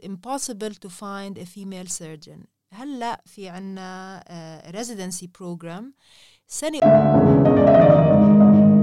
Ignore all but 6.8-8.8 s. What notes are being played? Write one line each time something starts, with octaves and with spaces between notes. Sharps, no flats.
D2 D3 E5
E1 E2 C#3 E3
E1 E2 C#3 D#5
D5
E5
D#5
F1 D#2 D#3 D5
D#5
G#1 G#2 D#3
A1 G#2 D#3 D#5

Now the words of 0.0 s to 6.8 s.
impossible to find a female surgeon هلا في عنا uh, residency program سنة